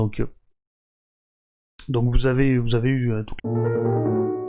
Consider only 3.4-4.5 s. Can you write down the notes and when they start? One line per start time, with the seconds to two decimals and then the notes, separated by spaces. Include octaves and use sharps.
3.44 A#2 A4
3.55 A4
3.64 A#4
3.75 A#2 A4
3.85 G4
3.95 D#4
4.05 A2 F#4